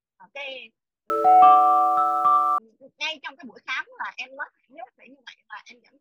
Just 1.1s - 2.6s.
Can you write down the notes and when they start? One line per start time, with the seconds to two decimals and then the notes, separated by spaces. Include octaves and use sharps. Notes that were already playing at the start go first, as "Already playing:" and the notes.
Already playing: E4 A4 D5 E6
1.24 F#5
1.42 D6
1.97 E6
2.25 D6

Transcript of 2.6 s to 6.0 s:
ngay trong cái buổi khám là em nói thẳng phải như vậy là em dẫn